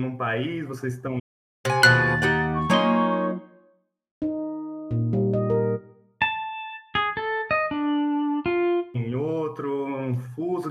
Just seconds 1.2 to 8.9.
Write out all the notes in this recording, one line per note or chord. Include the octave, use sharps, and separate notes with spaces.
C3 G#5
D#2 B2 F3 G#4 B5 F#6 A6
D#4 G4 F#5
C#6
F#3 A#3 C#4 D#4 F4 C6
D#4
A#2
G3
D#5
A#4
A5
G#4
A4
D#5
D4
F4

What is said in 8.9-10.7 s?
em outro, um fuso